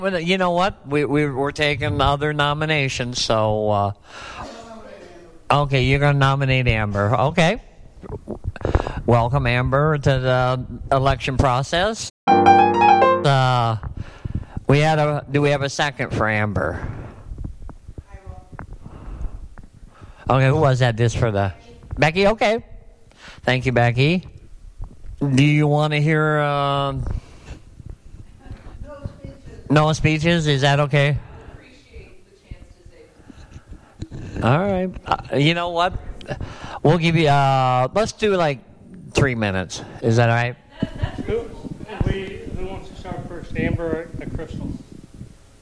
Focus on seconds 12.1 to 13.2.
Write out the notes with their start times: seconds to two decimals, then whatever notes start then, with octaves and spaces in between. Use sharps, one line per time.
12.27 G2 F3 A#3 D4 G5
12.46 G5
12.58 G#5
12.74 A#5
12.81 G#5
12.88 G5
13.02 C5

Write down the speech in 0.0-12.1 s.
Well, you know what? We, we we're taking other nominations. So, uh, okay, you're going to nominate Amber. Okay. Welcome, Amber, to the election process.